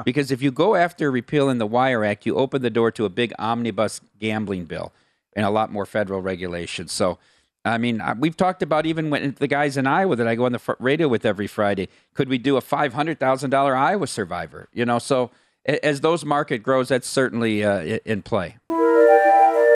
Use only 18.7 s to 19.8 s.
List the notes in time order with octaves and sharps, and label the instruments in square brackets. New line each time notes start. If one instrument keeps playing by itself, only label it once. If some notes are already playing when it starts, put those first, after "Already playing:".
Already playing: [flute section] E4
A#4
D5
G5
E4
A#4
D5